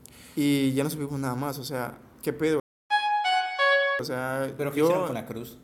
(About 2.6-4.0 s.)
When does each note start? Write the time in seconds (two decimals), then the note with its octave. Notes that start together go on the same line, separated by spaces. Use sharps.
2.91 G#5
3.24 F#5
3.58 C#5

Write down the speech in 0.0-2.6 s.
Y ya no supimos nada más, o sea, ¿qué pedo?